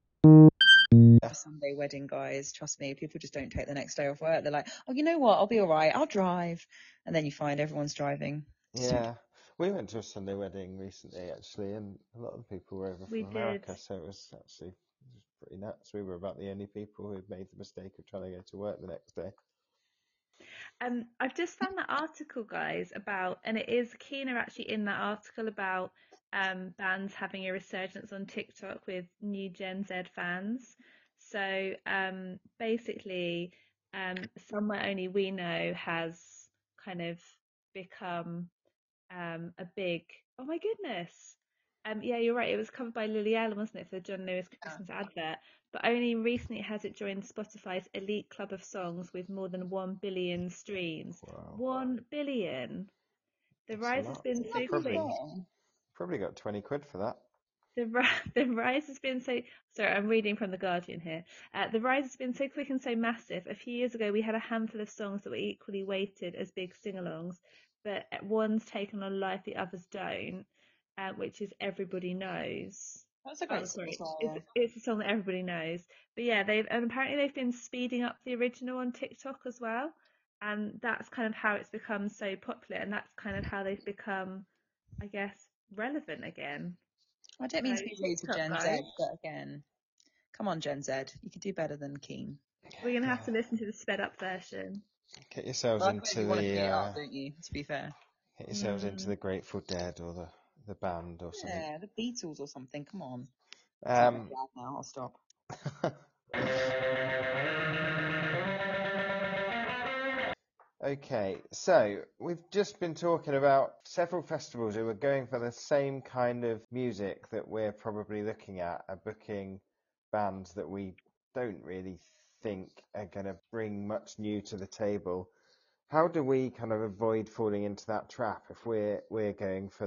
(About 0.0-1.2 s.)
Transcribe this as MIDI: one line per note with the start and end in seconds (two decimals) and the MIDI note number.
0.24 0.48 51
0.61 0.85 91
0.92 1.18 46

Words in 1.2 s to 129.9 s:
have a Sunday wedding, guys. Trust me. People just don't take the next day off work. They're like, oh, you know what? I'll be all right. I'll drive. And then you find everyone's driving. Yeah. We went to a Sunday wedding recently actually and a lot of the people were over We from did. America so it was actually it was pretty nuts. We were about the only people who had made the mistake of trying to go to work the next day. Um, I've just found that article, guys, about, and it is Keener actually in that article about um, bands having a resurgence on TikTok with new Gen Z fans. So um, basically, um, Somewhere Only We Know has kind of become um, a big, oh my goodness. Um, yeah, you're right. It was covered by Lily Allen, wasn't it, for the John Lewis Christmas advert? But only recently has it joined Spotify's elite club of songs with more than one billion streams. Wow. One billion. The That's rise has been so Probably. quick. Probably got 20 quid for that. The, the rise has been so. Sorry, I'm reading from The Guardian here. Uh, the rise has been so quick and so massive. A few years ago, we had a handful of songs that were equally weighted as big sing alongs, but one's taken on life, the others don't, uh, which is Everybody Knows. That's a Oh, great sorry. song. It's, it's a song that everybody knows. But yeah, they've and apparently they've been speeding up the original on TikTok as well. And that's kind of how it's become so popular and that's kind of how they've become, I guess, relevant again. I don't mean to be rude to TikTok, Gen guys. Z, but again, come on, Gen Z. You could do better than Keane. We're gonna have to listen to the sped up version. Get yourselves Well, into suppose you want to the uh, up, don't you? To be fair. get yourselves Mm. into the Grateful Dead or the the band or something. Yeah, the Beatles or something. Come on. Um, now. I'll stop. Okay, so we've just been talking about several festivals who are going for the same kind of music that we're probably looking at, are booking bands that we don't really think are going to bring much new to the table. How do we kind of avoid falling into that trap if we're we're going for